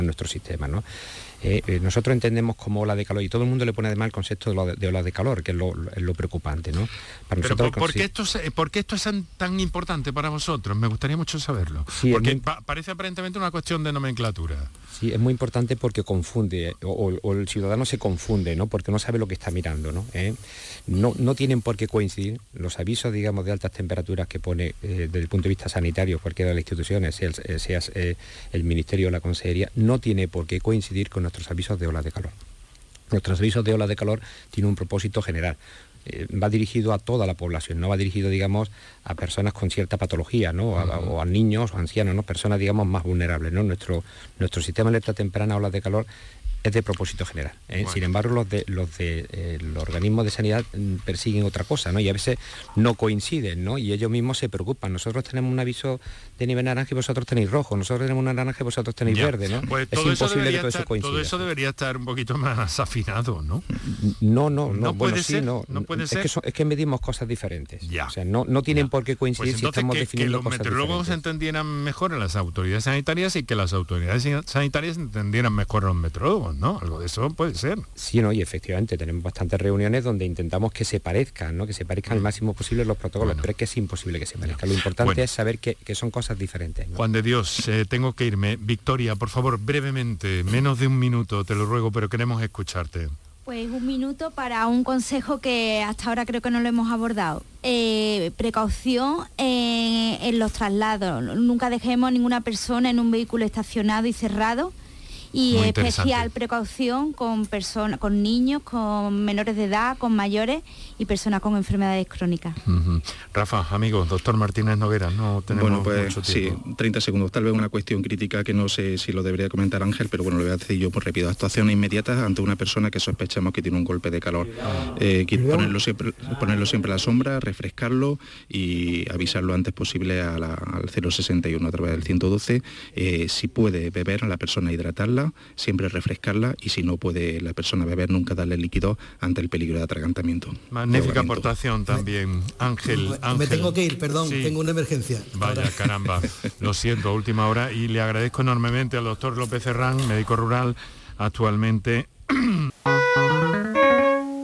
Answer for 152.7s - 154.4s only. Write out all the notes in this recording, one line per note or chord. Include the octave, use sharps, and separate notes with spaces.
C#3 B4
C#3
D#3
E3
G#3
A3
D#4 C#5
C#4
B3
C#4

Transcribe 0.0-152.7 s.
nuestro sistema. ¿no? Eh, eh, nosotros entendemos como ola de calor y todo el mundo le pone además el concepto de, ola de calor, que es lo, preocupante. ¿no? Para nosotros, por, qué esto es, ¿por, qué esto es, tan importante para vosotros? Me gustaría mucho saberlo. porque parece aparentemente una cuestión de nomenclatura. Sí, es muy importante porque confunde, o, el ciudadano se confunde, ¿no? Porque no sabe lo que está mirando, ¿no? ¿Eh? No, no, tienen por qué coincidir los avisos, digamos, de altas temperaturas que pone eh, desde el punto de vista sanitario cualquiera de las instituciones, sea, sea eh, el Ministerio o la Consejería, no tiene por qué coincidir con nuestros avisos de ola de calor. Nuestros avisos de ola de calor tienen un propósito general. Eh, va dirigido a toda la población, no va dirigido, digamos, a personas con cierta patología, ¿no? o a niños o ancianos, ¿no? Personas, digamos, más vulnerables, ¿no? Nuestro, nuestro sistema de alerta temprana, olas de calor, es de propósito general. ¿eh? Sin embargo, los de los de eh, los organismos de sanidad mm, persiguen otra cosa, ¿no? Y a veces no coinciden, ¿no? Y ellos mismos se preocupan. Nosotros tenemos un aviso de nivel naranja y vosotros tenéis rojo. Nosotros tenemos una naranja y vosotros tenéis verde, ¿no? Pues es imposible que todo eso coincida. Todo eso debería estar un poquito más afinado, ¿no? No, no, no. puede ser, no, puede es ser. Que es que medimos cosas diferentes. Ya. O sea, no, no tienen por qué coincidir pues si estamos definiendo que los meteorólogos entendieran mejor a las autoridades sanitarias y que las autoridades sanitarias entendieran mejor a los meteorólogos, ¿no? Algo de eso puede ser. Sí, no, y efectivamente tenemos bastantes reuniones donde intentamos que se parezcan, ¿no? Que se parezcan al máximo posible los protocolos, pero es que es imposible que se parezcan. Lo importante es saber que, son cosas diferentes. Juan de Dios, eh, tengo que irme. Victoria, por favor, brevemente, menos de un minuto, te lo ruego, pero queremos escucharte. Pues un minuto para un consejo que hasta ahora creo que no lo hemos abordado. Eh, precaución en los traslados. Nunca dejemos ninguna persona en un vehículo estacionado y cerrado y especial precaución con personas, con niños, con menores de edad, con mayores y personas con enfermedades crónicas. Rafa, amigos, doctor Martínez Noguera, no tenemos bueno, pues, mucho tiempo. Sí, 30 segundos. Tal vez una cuestión crítica que no sé si lo debería comentar Ángel, pero bueno, lo voy a decir yo por rápido. Actuaciones inmediatas ante una persona que sospechamos que tiene un golpe de calor. Eh, ponerlo, siempre, ponerlo siempre a la sombra, refrescarlo y avisarlo antes posible al 061 a través del 112. Eh, si puede beber, a la persona hidratarla siempre refrescarla y si no puede la persona beber, nunca darle líquido ante el peligro de atragantamiento. Magnífica aportación también, Ángel, Me tengo que ir, perdón, tengo una emergencia. Vaya, caramba, lo siento, última hora y le agradezco enormemente al doctor López Serrán, médico rural, actualmente